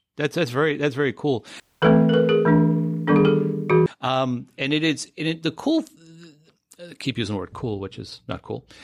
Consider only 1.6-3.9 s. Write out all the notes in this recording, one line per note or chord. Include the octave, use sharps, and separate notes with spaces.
E3 A3 C4 A4 B4
A#4
A4 B4
G#4 A#4
E3 A3 D4
D#3 G3 B3 D4 A4
G#4
G4 A4
E3 F#4 G#4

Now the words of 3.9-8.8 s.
Um, and it is and it, the cool. Keep using the word cool, which is not cool.